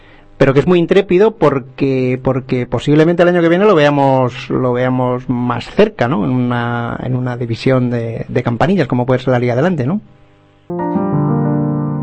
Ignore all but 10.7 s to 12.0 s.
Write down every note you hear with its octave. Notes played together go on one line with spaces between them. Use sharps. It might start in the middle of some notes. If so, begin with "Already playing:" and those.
Already playing: F3
D4 A#5
G3
D3
A#3
D4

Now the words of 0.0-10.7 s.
pero que es muy intrépido porque porque posiblemente el año que viene lo veamos lo veamos más cerca, ¿no? En una en una división de, de campanillas como puede ser la Liga Adelante, ¿no?